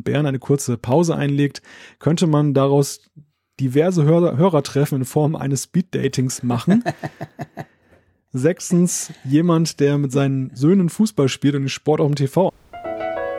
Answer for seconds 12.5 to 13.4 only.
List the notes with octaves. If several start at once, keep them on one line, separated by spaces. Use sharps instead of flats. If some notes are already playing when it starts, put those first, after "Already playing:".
F5
A2 E5 F#5
E5 F#5
B4 C#5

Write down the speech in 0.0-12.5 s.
Bern eine kurze Pause einlegt, könnte man daraus diverse Hörer Hörertreffen in Form eines Speed-Datings machen. Sechstens, jemand, der mit seinen Söhnen Fußball spielt und den Sport auf dem TV